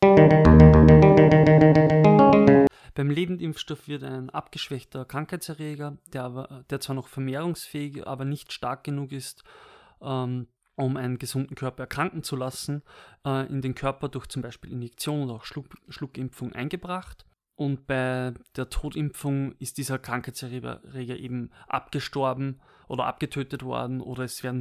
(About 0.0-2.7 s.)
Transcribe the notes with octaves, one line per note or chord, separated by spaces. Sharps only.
G3
D#3
D#3
D#2
D#3
D#2
D#3
G3
D#3
D#3
D#3
D#3
D#3
D#3
G#3
C#4
G#3
C#3